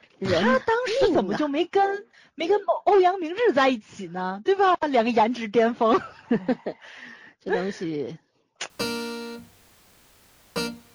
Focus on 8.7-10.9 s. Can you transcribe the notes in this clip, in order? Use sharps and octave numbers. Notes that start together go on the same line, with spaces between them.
A#3 D4
A#3 D4